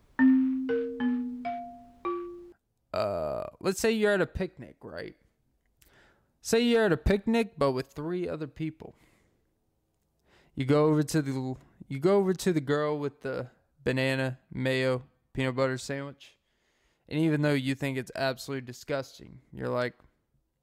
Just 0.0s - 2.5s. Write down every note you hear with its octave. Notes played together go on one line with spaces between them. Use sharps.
C4
A#4
B3
F5
F4